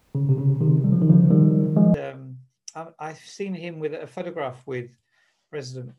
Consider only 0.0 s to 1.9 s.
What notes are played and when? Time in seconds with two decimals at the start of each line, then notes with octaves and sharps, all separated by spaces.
0.15 C#3
0.29 C3
0.38 C#3
0.61 C3 D#3
0.84 G3
0.92 F3
1.02 D#3
1.09 C#3 F3
1.30 D#3 G3
1.76 F3 G#3